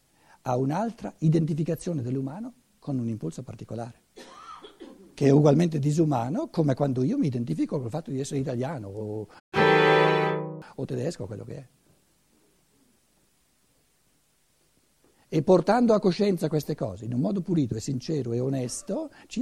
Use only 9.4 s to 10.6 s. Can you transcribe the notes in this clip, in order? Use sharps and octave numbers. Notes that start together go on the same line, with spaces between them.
D#3 F#3 G4 A4 B4